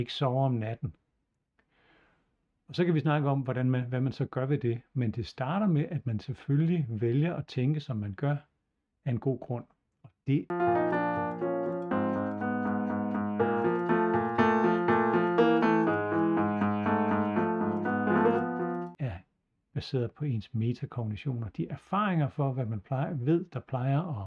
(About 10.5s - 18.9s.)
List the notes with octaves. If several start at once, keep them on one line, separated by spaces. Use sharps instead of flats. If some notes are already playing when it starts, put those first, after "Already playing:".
Already playing: F3
F4
A#2
D#4
F3 D4
A#2
F3 C#4
F3
G#2 C4
G#2
G#2 B3
G#2
G#2
G#2
A#2 A#3
F3
F3 A3
A#2
A#2 A3
F3
A#2 A3
F3
E3 A#3
E3 A3
G#2 G#3
E3
G#2
G#2
G#2 A3
G#2
F3 A3
G#2
G#2 B3
F3 G#3
A3
A#3
F3 B3
F3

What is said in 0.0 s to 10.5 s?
ikke sove om natten. Og så kan vi snakke om, hvordan man, hvad man så gør ved det. Men det starter med, at man selvfølgelig vælger at tænke, som man gør, af en god grund. Og det